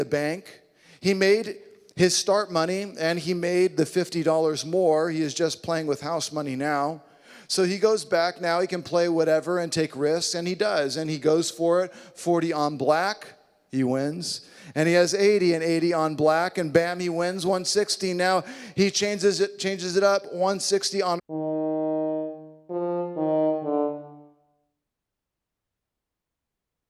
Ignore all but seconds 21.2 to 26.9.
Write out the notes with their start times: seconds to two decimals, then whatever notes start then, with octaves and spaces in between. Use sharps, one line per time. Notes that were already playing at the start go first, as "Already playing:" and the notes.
21.31 D#3
22.70 F3
23.17 D#3
23.63 D3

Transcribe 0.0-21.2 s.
the bank. He made his start money and he made the $50 more. He is just playing with house money now. So he goes back now, he can play whatever and take risks, and he does. And he goes for it 40 on black, he wins. And he has 80 and 80 on black, and bam, he wins 160. Now he changes it, changes it up 160 on